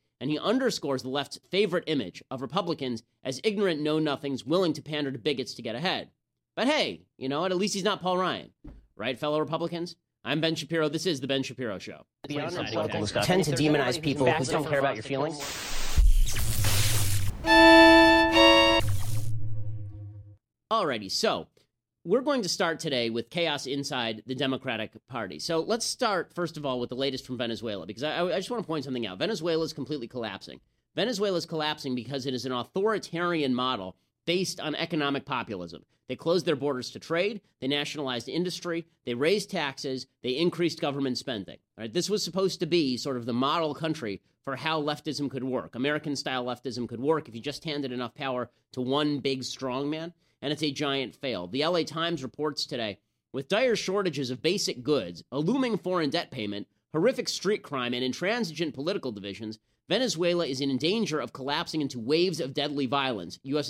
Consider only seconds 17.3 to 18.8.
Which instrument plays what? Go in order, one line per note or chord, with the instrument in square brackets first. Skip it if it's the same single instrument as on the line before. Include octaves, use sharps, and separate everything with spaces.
[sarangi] E4 [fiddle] A5
[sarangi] E4 [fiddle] C#5 A#5